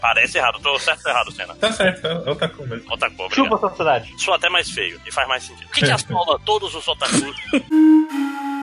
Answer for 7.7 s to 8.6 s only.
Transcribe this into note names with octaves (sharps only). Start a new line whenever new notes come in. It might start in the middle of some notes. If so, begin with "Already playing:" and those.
Already playing: D#4
C#4